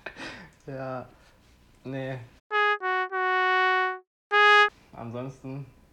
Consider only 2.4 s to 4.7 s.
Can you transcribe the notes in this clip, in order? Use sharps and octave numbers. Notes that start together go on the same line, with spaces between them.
G#4
F#4
F#4
G#4